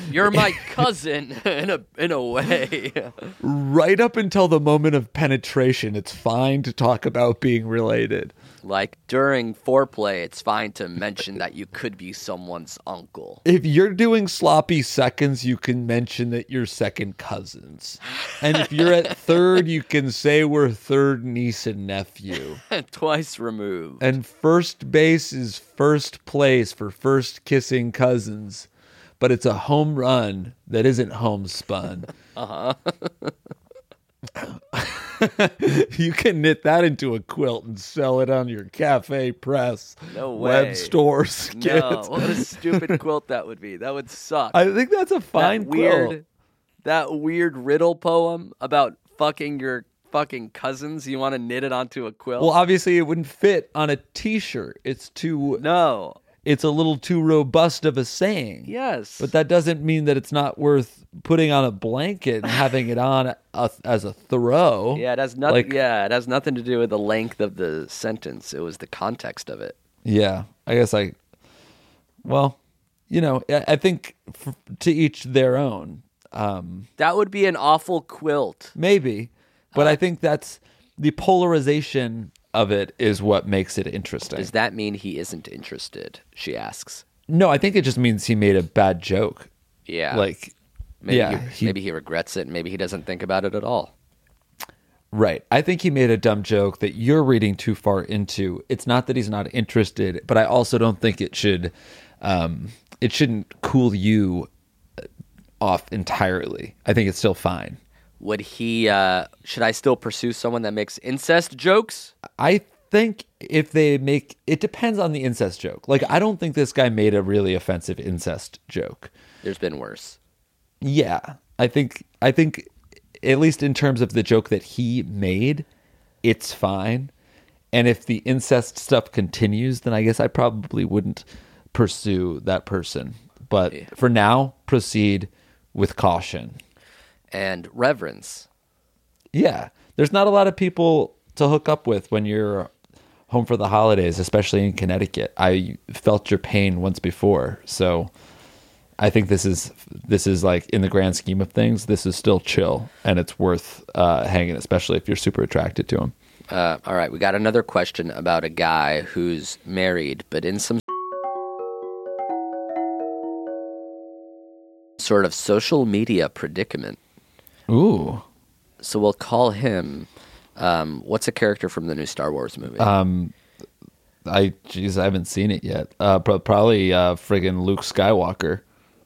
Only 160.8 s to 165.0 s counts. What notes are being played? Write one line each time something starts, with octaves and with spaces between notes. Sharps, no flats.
F#4 C#6
C#5
G5
F#4
A#4
F#4
C#5
G5
E4 F#5
C#5
E5
E4 F#5
A#4 E5
E4
C#5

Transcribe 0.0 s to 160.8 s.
You're my cousin in a in a way. Right up until the moment of penetration, it's fine to talk about being related. Like during foreplay, it's fine to mention that you could be someone's uncle. If you're doing sloppy seconds, you can mention that you're second cousins. And if you're at third, you can say we're third niece and nephew. Twice removed. And first base is first place for first kissing cousins. But it's a home run that isn't homespun. Uh huh. you can knit that into a quilt and sell it on your CafePress, No way. web stores, kids. No, what a stupid quilt that would be. That would suck. I think that's a fine that weird, quilt. that weird riddle poem about fucking your fucking cousins. You want to knit it onto a quilt? Well, obviously, it wouldn't fit on a T-shirt. It's too. no. It's a little too robust of a saying. Yes. But that doesn't mean that it's not worth putting on a blanket and having it on a, as a throw. yeah, it has nothing. Like- yeah, it has nothing to do with the length of the sentence. It was the context of it. Yeah, I guess I. Well, you know, I, I think f- to each their own. Um, That would be an awful quilt. maybe, but I think that's the polarization of it is what makes it interesting. Does that mean he isn't interested? She asks. no, I think it just means he made a bad joke. Yeah. Like, maybe yeah, he, maybe he regrets it. Maybe he doesn't think about it at all. Right. I think he made a dumb joke that you're reading too far into. It's not that he's not interested, but I also don't think it should um it shouldn't cool you off entirely. I think it's still fine. Would he? uh Should I still pursue someone that makes incest jokes? I think if they make it depends on the incest joke. Like I don't think this guy made a really offensive incest joke. There's been worse. Yeah. I think I think at least in terms of the joke that he made, it's fine. And if the incest stuff continues, then I guess I probably wouldn't pursue that person. But for now, proceed with caution. And reverence. Yeah. There's not a lot of people to hook up with when you're home for the holidays, especially in Connecticut. I felt your pain once before. So I think this is this is like in the grand scheme of things, this is still chill and it's worth uh, hanging, especially if you're super attracted to him. Uh, all right, we got another question about a guy who's married but in some